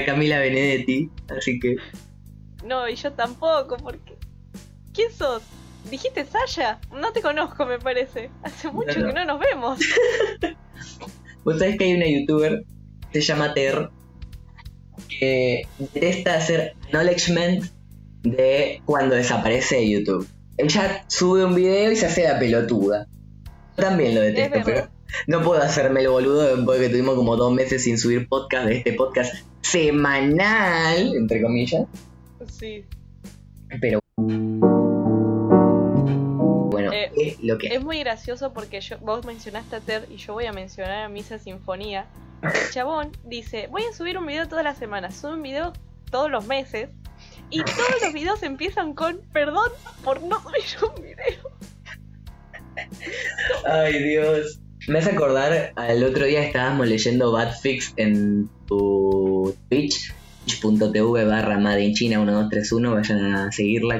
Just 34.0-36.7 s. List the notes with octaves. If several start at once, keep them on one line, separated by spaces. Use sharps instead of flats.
A2
F#3 A#3 D4
A2
F#3 A#3 D4
C#3
E3 G3 B3 D#4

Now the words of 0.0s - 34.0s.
Camila Benedetti, así que No, y yo tampoco, porque. ¿Quién sos? ¿Dijiste Sasha? No te conozco, me parece. Hace mucho no. que no nos vemos. vos sabés que hay una youtuber se llama Ter que detesta hacer acknowledgement de cuando desaparece de YouTube. Ella sube un video y se hace la pelotuda. Yo también lo detesto, pero no puedo hacerme el boludo porque tuvimos como dos meses sin subir podcast de este podcast semanal, entre comillas. Sí. Pero